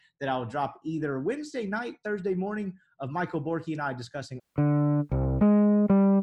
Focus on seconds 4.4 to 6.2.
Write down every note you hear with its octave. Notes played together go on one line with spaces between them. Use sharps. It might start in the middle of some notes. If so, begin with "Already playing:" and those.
D3
C2
G#3
G3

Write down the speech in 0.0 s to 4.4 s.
that I will drop either Wednesday night, Thursday morning of Michael Borky and I discussing